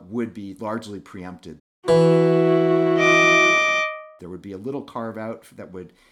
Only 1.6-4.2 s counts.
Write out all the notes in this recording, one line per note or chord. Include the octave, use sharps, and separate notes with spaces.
E3 E4 F#4
D#5 D6